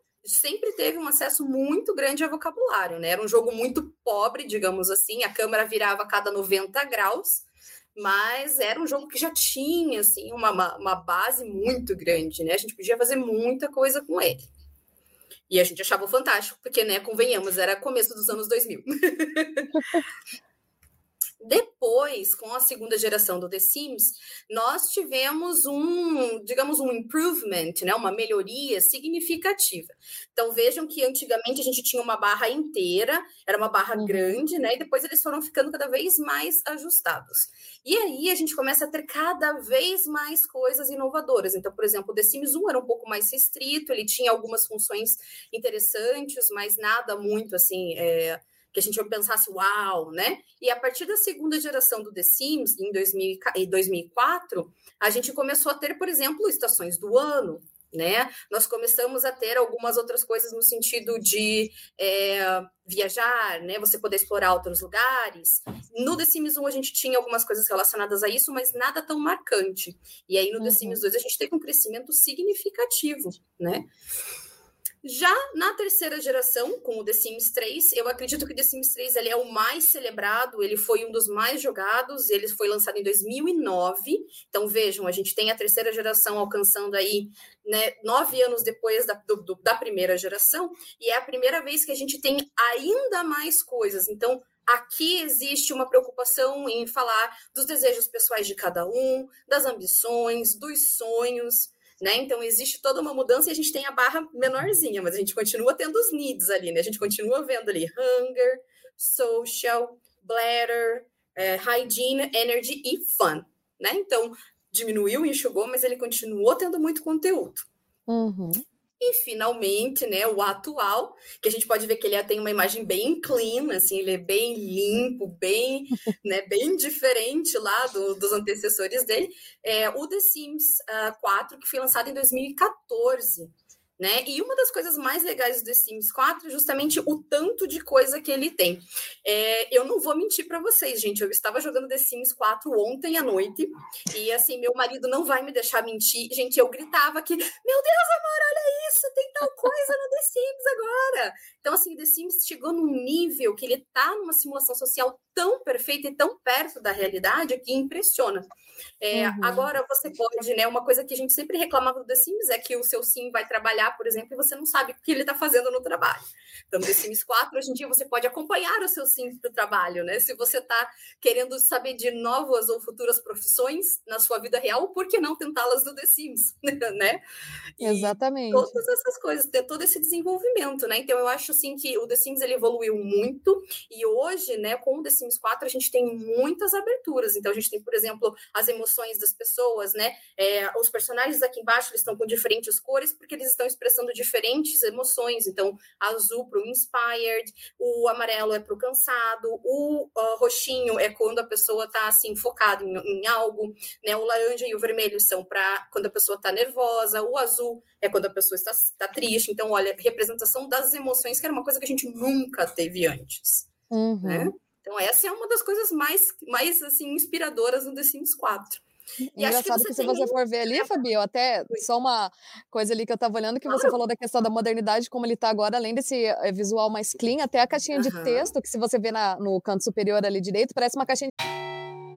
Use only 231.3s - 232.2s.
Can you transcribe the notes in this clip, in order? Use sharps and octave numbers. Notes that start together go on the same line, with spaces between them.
D3 F#4 E5 G5 A#5